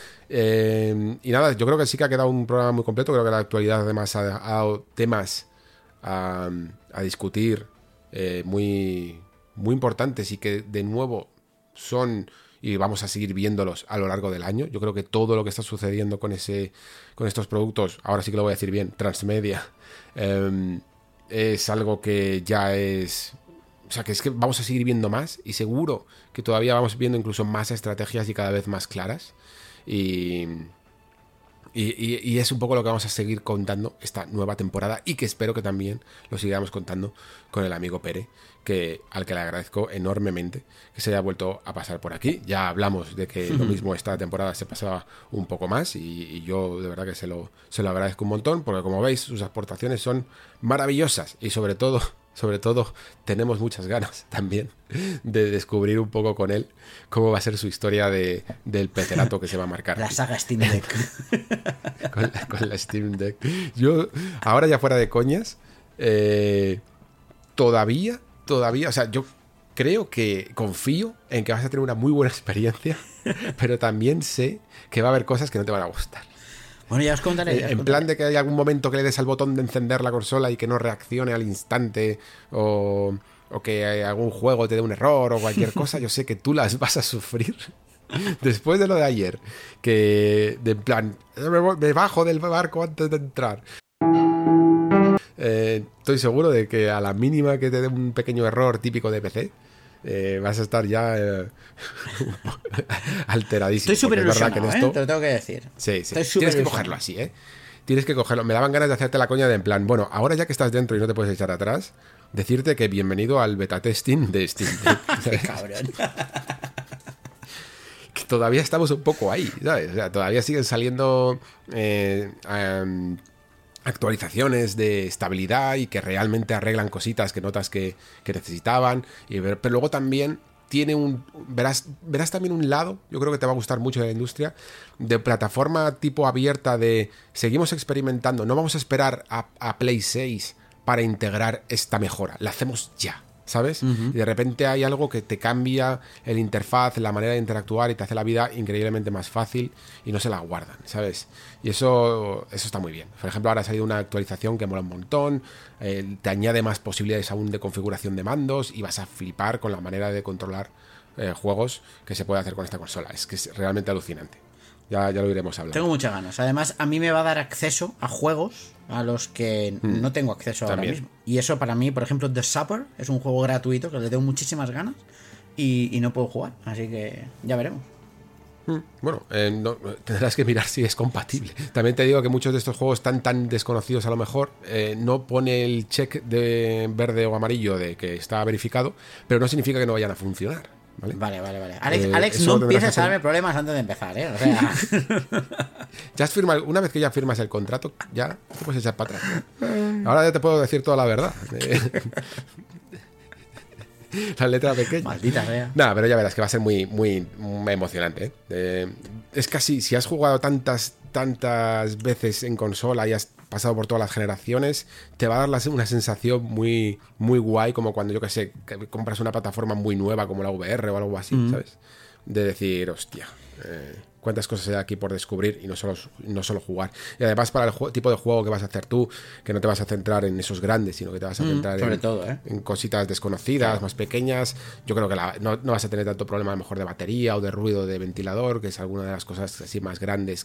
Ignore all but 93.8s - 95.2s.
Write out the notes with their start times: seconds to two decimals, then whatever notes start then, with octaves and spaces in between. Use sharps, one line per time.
94.01 E3
94.46 E3
94.91 G3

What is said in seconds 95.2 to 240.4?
eh, estoy seguro de que a la mínima que te dé un pequeño error típico de PC, eh, vas a estar ya eh, alteradísimo. Estoy súper es ilusionado, que en ¿eh? esto- Te lo tengo que decir. Sí, sí. Estoy Tienes que cogerlo así, ¿eh? Tienes que cogerlo. Me daban ganas de hacerte la coña de en plan, bueno, ahora ya que estás dentro y no te puedes echar atrás, decirte que bienvenido al beta testing de Steam. Que todavía estamos un poco ahí, ¿sabes? O sea, todavía siguen saliendo eh, em, actualizaciones de estabilidad y que realmente arreglan cositas que notas que, que necesitaban. Y, ver- pero luego también tiene un. Verás, verás también un lado, yo creo que te va a gustar mucho de la industria, de plataforma tipo abierta de seguimos experimentando, no vamos a esperar a, a Play 6 para integrar esta mejora, la hacemos ya. ¿Sabes? Y de repente hay algo que te cambia el interfaz, la manera de interactuar y te hace la vida increíblemente más fácil y no se la guardan, ¿sabes? Y eso, eso está muy bien. Por ejemplo, ahora ha salido una actualización que mola un montón, eh, te añade más posibilidades aún de configuración de mandos y vas a flipar con la manera de controlar eh, juegos que se puede hacer con esta consola. Es que es realmente alucinante. Ya, ya lo iremos hablando. Tengo muchas ganas. Además, a mí me va a dar acceso a juegos a los que no tengo acceso ahora mismo. Y eso para mí, por ejemplo, The Supper es un juego gratuito que le tengo muchísimas ganas y, y no puedo jugar. Así que ya veremos. Bueno, eh, no- tendrás que mirar si es compatible. También te digo que muchos de estos juegos están tan desconocidos a lo mejor, eh, no pone el check de verde o amarillo de que está verificado, pero no significa que no vayan a funcionar. ¿Vale? Vale, vale, vale. Alex, Eh, Alex no empieces a darme problemas antes de empezar, ¿eh? O sea, Ya has firmado, una vez que ya firmas el contrato, ya te puedes echar para atrás. Ahora ya te puedo decir toda la verdad. La letra pequeña. maldita sea. Nada, pero ya verás que va a ser muy, muy, muy emocionante. ¿eh? Eh, es casi, si has jugado tantas, tantas veces en consola y has pasado por todas las generaciones, te va a dar la- una sensación muy, muy guay, como cuando yo que sé, que compras una plataforma muy nueva como la VR o algo así, ¿sabes? De decir, hostia, eh, cuántas cosas hay aquí por descubrir y no solo, no solo jugar. Y además para el tipo de juego que vas a hacer tú, que no te vas a centrar en esos grandes, sino que te vas a centrar sobre en, todo, ¿eh? en cositas desconocidas, más pequeñas. Yo creo que la- no, no vas a tener tanto problema a lo mejor de batería o de ruido de ventilador, que es alguna de las cosas así más grandes